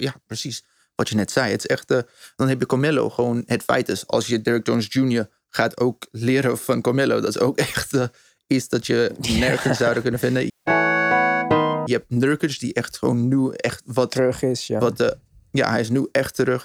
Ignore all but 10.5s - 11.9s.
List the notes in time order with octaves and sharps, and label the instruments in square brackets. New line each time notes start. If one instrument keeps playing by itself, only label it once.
[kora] E3 A3 [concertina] C#5 F#5
[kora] B3
[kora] D#3 D#4 B4 [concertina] C6